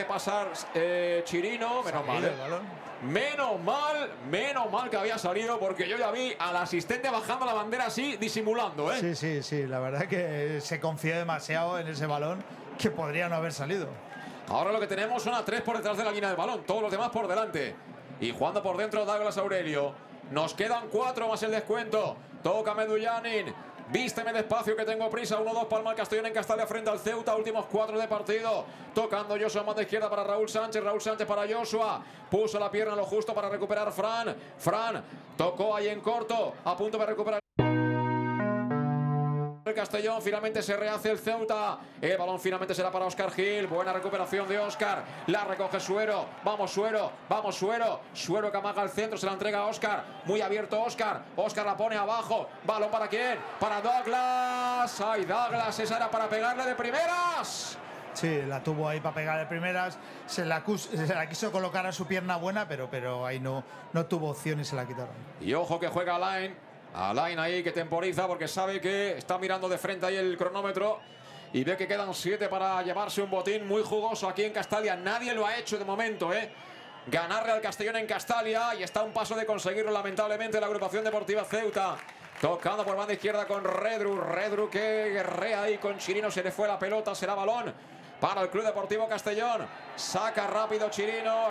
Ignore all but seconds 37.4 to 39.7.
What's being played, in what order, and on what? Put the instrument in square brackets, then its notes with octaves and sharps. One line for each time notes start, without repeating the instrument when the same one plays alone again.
[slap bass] B2 [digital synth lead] D#4
[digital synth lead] G#3
D3